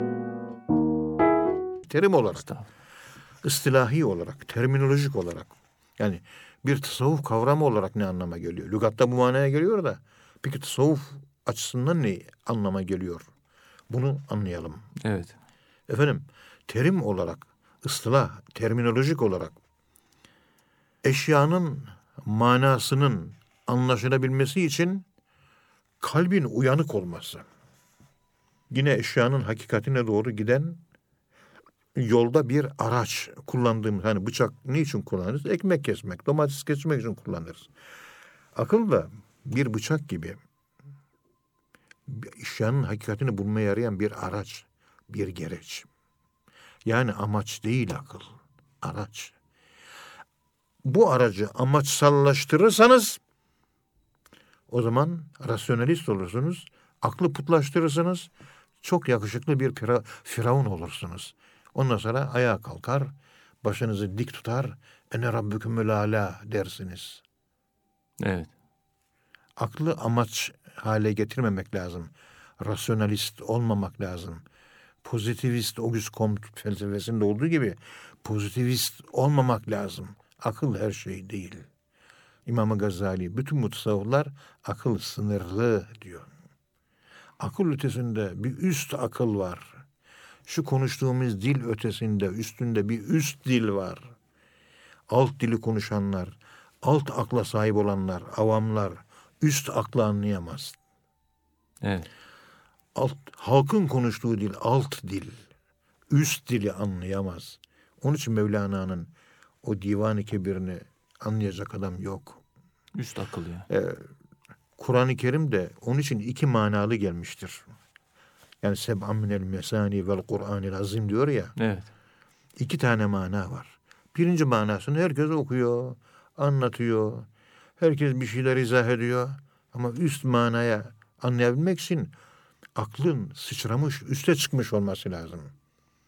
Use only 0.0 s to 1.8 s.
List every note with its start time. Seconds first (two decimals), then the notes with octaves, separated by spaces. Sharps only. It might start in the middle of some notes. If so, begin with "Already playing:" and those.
Already playing: A#2 G#3 B3 F#4
0.69 D#2 D#3 A#3
1.19 E4 G#4
1.45 F#4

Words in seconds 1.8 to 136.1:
Terim olarak. ıstilahi olarak, terminolojik olarak. Yani bir tasavvuf kavramı olarak ne anlama geliyor? Lügatta bu manaya geliyor da peki tasavvuf açısından ne anlama geliyor? Bunu anlayalım. Evet. Efendim terim olarak, ıstılah, terminolojik olarak eşyanın manasının anlaşılabilmesi için kalbin uyanık olması. Yine eşyanın hakikatine doğru giden yolda bir araç kullandığımız hani bıçak ne için kullanırız? Ekmek kesmek, domates kesmek için kullanırız. Akıl da bir bıçak gibi eşyanın hakikatini bulmaya yarayan bir araç, bir gereç. Yani amaç değil akıl, araç. Bu aracı amaçsallaştırırsanız o zaman rasyonalist olursunuz, aklı putlaştırırsınız, çok yakışıklı bir pira, firavun olursunuz. Ondan sonra ayağa kalkar, başınızı dik tutar, ene rabbükümül ala dersiniz. Evet. Aklı amaç hale getirmemek lazım. Rasyonalist olmamak lazım. Pozitivist Auguste Comte felsefesinde olduğu gibi pozitivist olmamak lazım. Akıl her şey değil. İmam Gazali bütün mutasavvıflar akıl sınırlı diyor. Akıl ötesinde bir üst akıl var. Şu konuştuğumuz dil ötesinde üstünde bir üst dil var. Alt dili konuşanlar, alt akla sahip olanlar, avamlar üst akla anlayamaz. Evet. Alt, halkın konuştuğu dil alt dil. Üst dili anlayamaz. Onun için Mevlana'nın o divan-ı kebirini anlayacak adam yok. Üst akıl ya. Ee, Kur'an-ı Kerim de onun için iki manalı gelmiştir. Yani seb'an minel mesani vel Kur'anil azim diyor ya. Evet. İki tane mana var. Birinci manasını herkes okuyor, anlatıyor. Herkes bir şeyler izah ediyor. Ama üst manaya anlayabilmek için aklın sıçramış, üste çıkmış olması lazım.